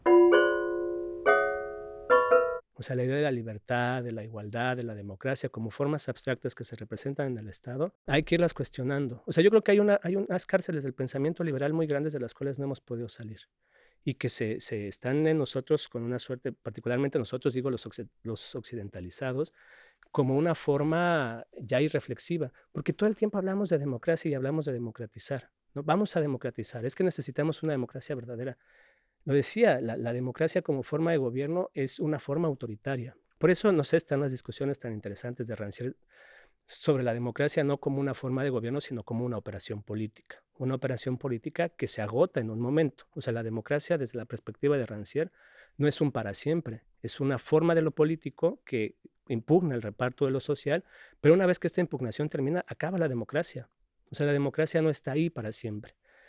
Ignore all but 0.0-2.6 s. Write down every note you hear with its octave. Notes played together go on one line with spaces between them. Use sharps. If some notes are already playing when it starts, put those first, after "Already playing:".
F4 D5 F#5 B5
G#4 C5 D5 C6
G#4 C#5 E5 F#5 D#6
B4 D#5 B5 C#6
A#4 B4 E5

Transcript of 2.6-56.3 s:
O sea, la idea de la libertad, de la igualdad, de la democracia como formas abstractas que se representan en el Estado, hay que irlas cuestionando. O sea, yo creo que hay, una, hay unas cárceles del pensamiento liberal muy grandes de las cuales no hemos podido salir y que se, se están en nosotros con una suerte, particularmente nosotros, digo los, los occidentalizados, como una forma ya irreflexiva, porque todo el tiempo hablamos de democracia y hablamos de democratizar. ¿no? Vamos a democratizar, es que necesitamos una democracia verdadera. Lo decía, la, democracia como forma de gobierno es una forma autoritaria. Por eso, no sé, están las discusiones tan interesantes de Rancière sobre la democracia no como una forma de gobierno, sino como una operación política. Una operación política que se agota en un momento. O sea, la democracia desde la perspectiva de Rancière no es un para siempre, es una forma de lo político que impugna el reparto de lo social, pero una vez que esta impugnación termina, acaba la democracia. O sea, la democracia no está ahí para siempre.